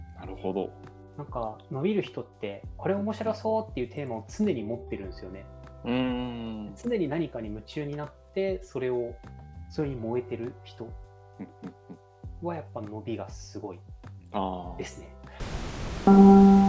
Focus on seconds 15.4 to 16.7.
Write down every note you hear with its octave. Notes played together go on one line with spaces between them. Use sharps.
G3